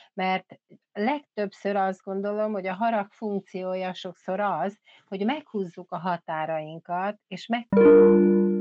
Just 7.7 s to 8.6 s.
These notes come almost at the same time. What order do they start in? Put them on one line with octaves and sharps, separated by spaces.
G3 A#4 F4 D4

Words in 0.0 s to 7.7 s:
mert legtöbbször azt gondolom, hogy a harag funkciója sokszor az, hogy meghúzzuk a határainkat, és meg